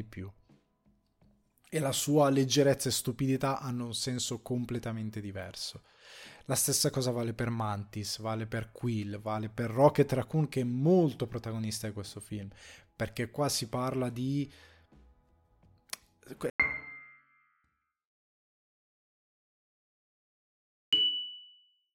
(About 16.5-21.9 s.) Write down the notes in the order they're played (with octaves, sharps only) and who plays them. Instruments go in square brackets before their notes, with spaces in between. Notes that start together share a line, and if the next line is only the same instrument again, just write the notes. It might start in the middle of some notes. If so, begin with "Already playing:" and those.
[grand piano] C7
[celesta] F#7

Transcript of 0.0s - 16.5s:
più. E la sua leggerezza e stupidità hanno un senso completamente diverso. La stessa cosa vale per Mantis, vale per Quill, vale per Rocket Raccoon che è molto protagonista di questo film, perché qua si parla di è